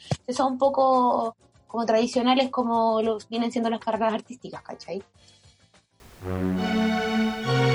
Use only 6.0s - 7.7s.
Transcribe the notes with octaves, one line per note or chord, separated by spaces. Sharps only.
F#2
A3 F#5
C3 A#4 F#5 C#6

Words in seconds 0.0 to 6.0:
que son un poco como tradicionales como los vienen siendo las carreras artísticas, ¿cachai?